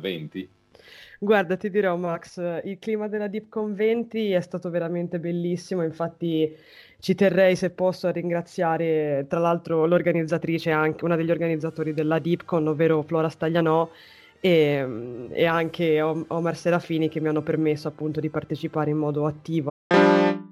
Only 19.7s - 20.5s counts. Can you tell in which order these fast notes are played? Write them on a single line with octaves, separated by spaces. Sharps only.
F3 G3 D4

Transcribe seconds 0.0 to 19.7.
20? Guarda, ti dirò Max, il clima della DeepCon 20 è stato veramente bellissimo, infatti ci terrei se posso a ringraziare tra l'altro l'organizzatrice, anche una degli organizzatori della DeepCon, ovvero Flora Staglianò, e, e, anche Omar Serafini che mi hanno permesso appunto di partecipare in modo attivo